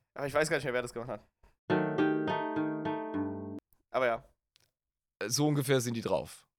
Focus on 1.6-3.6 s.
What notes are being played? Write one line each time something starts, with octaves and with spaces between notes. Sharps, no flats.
D#3 F#3 A3
D#3 G4
A3 D#4
D#3
A3 D#4
G2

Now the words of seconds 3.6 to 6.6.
Aber ja. So ungefähr sind die drauf.